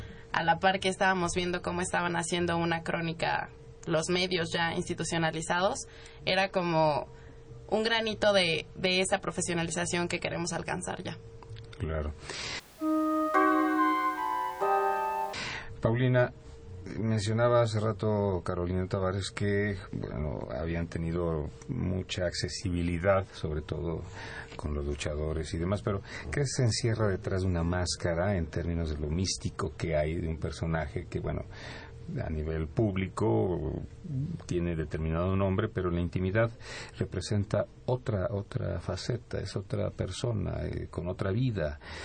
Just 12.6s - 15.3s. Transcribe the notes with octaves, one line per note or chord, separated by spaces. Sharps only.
D#4 D#5
D#4 F#4 C5
C6
A5 B5
G3 D#5 G5 A5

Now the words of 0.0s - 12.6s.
a la par que estábamos viendo cómo estaban haciendo una crónica los medios ya institucionalizados, era como un granito de, de esa profesionalización que queremos alcanzar ya. Claro.